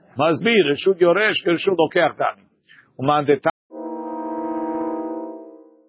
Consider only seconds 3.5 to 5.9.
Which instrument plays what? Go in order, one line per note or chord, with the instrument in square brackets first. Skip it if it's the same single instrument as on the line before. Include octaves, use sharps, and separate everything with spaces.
[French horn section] A#3 D#4 E4 G4 B4 C5